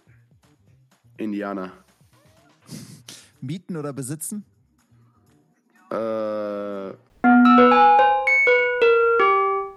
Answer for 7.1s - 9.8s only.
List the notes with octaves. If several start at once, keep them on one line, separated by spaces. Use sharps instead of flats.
B3
E6
B4
G#5
C5
C#7
B4
A#4
G4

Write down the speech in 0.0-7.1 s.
Indianer. Mieten oder besitzen? Äh,